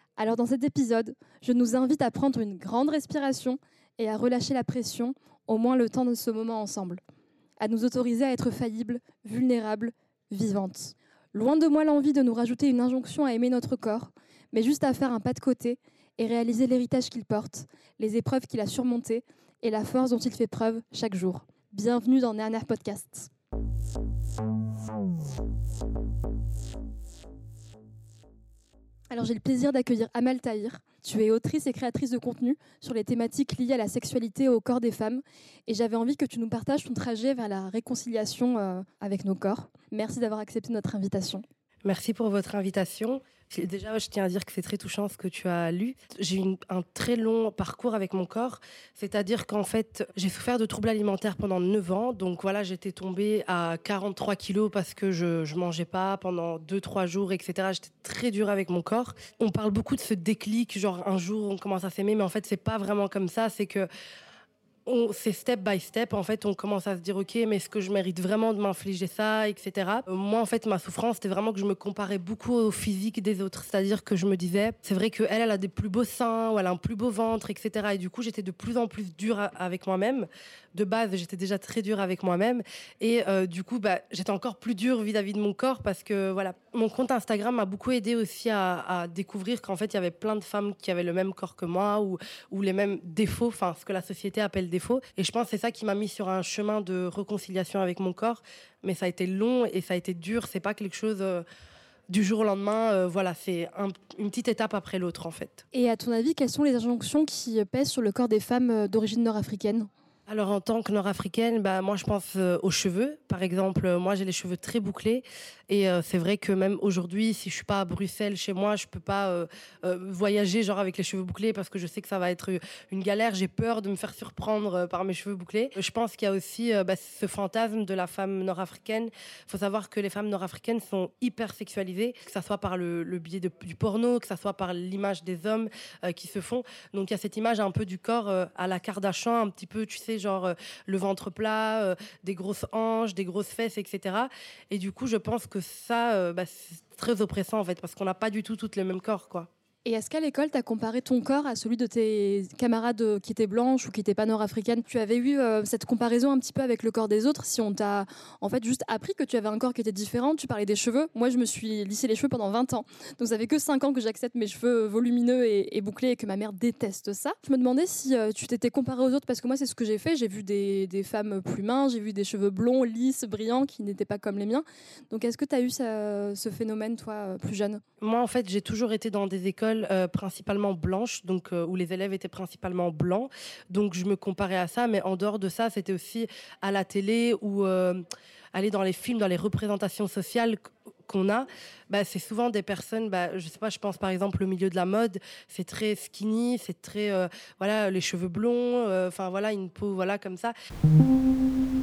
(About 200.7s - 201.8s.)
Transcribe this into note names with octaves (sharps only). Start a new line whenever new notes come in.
D#3
C4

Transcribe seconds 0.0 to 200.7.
Alors dans cet épisode, je nous invite à prendre une grande respiration et à relâcher la pression, au moins le temps de ce moment ensemble. À nous autoriser à être faillibles, vulnérables, vivantes. Loin de moi l'envie de nous rajouter une injonction à aimer notre corps, mais juste à faire un pas de côté et réaliser l'héritage qu'il porte, les épreuves qu'il a surmontées et la force dont il fait preuve chaque jour. Bienvenue dans Nerner Podcast. Alors j'ai le plaisir d'accueillir Amal Tahir. Tu es autrice et créatrice de contenu sur les thématiques liées à la sexualité et au corps des femmes. Et j'avais envie que tu nous partages ton trajet vers la réconciliation euh, avec nos corps. Merci d'avoir accepté notre invitation. Merci pour votre invitation. Déjà, je tiens à dire que c'est très touchant ce que tu as lu. J'ai eu un très long parcours avec mon corps, c'est-à-dire qu'en fait, j'ai souffert de troubles alimentaires pendant 9 ans. Donc voilà, j'étais tombée à 43 kilos parce que je, je mangeais pas pendant 2-3 jours, etc. J'étais très dure avec mon corps. On parle beaucoup de ce déclic, genre un jour on commence à s'aimer, mais en fait, c'est pas vraiment comme ça. C'est que on- c'est step by step. En fait, on commence à se dire, OK, mais est-ce que je mérite vraiment de m'infliger ça, etc. Euh, Moi, en fait, ma souffrance, c'était vraiment que je me comparais beaucoup au physique des autres. C'est-à-dire que je me disais, c'est vrai qu'elle, elle a des plus beaux seins, ou elle a un plus beau ventre, etc. Et du coup, j'étais de plus en plus dure avec moi-même. De base, j'étais déjà très dure avec moi-même. Et euh, du coup, bah, j'étais encore plus dure vis-à-vis de mon corps parce que, voilà, mon compte Instagram m'a beaucoup aidé aussi à, à découvrir qu'en fait, il y avait plein de femmes qui avaient le même corps que moi ou, ou les mêmes défauts, enfin, ce que la société appelle défauts. Et je pense que c'est ça qui m'a mis sur un chemin de réconciliation avec mon corps. Mais ça a été long et ça a été dur. C'est pas quelque chose euh, du jour au lendemain. euh, voilà, c'est un- une petite étape après l'autre, en fait. Et à ton avis, quelles sont les injonctions qui pèsent sur le corps des femmes euh, d'origine nord-africaine? Alors en tant que nord-africaine, bah moi je pense euh, aux cheveux. Par exemple, euh, moi j'ai les cheveux très bouclés et euh, c'est vrai que même aujourd'hui, si je suis pas à Bruxelles chez moi, je peux pas euh, voyager genre avec les cheveux bouclés parce que je sais que ça va être une galère. J'ai peur de me faire surprendre par mes cheveux bouclés. Je pense qu'il y a aussi bah, ce fantasme de la femme nord-africaine. Faut savoir que les femmes nord-africaines sont hyper sexualisées, que ça soit par le, le biais du porno, que ça soit par l'image des hommes qui se font. Donc il y a cette image un peu du corps à la Kardashian, un petit peu, tu sais, genre euh, le ventre plat, euh, des grosses hanches, des grosses fesses, etc. Et du coup, je pense que ça, euh, bah, c'est très oppressant en fait, parce qu'on n'a pas du tout toutes le même corps, quoi. Et est-ce qu'à l'école, tu as comparé ton corps à celui de tes camarades euh, qui étaient blanches ou qui n'étaient pas nord-africaines Tu avais eu euh, cette comparaison un petit peu avec le corps des autres Si on t'a en fait juste appris que tu avais un corps qui était différent, tu parlais des cheveux. Moi, je me suis lissé les cheveux pendant 20 ans. Donc ça fait que 5 ans que j'accepte mes cheveux volumineux et, bouclés et que ma mère déteste ça. Je me demandais si euh, tu t'étais comparé aux autres parce que moi, c'est ce que j'ai fait. J'ai vu des, des, femmes plus minces, j'ai vu des cheveux blonds, lisses, brillants qui n'étaient pas comme les miens. Donc est-ce que tu as eu ce phénomène, toi, plus jeune? Moi, en fait, j'ai toujours été dans des écoles principalement blanche, donc euh, où les élèves étaient principalement blancs. Donc je me comparais à ça, mais en dehors de ça, c'était aussi à la télé euh, aller dans les films, dans les représentations sociales qu'on a, bah, c'est souvent des personnes, bah, je sais pas, je pense par exemple au milieu de la mode, c'est très skinny, c'est très, euh, voilà, les cheveux blonds, euh, enfin voilà, une peau, voilà, comme ça.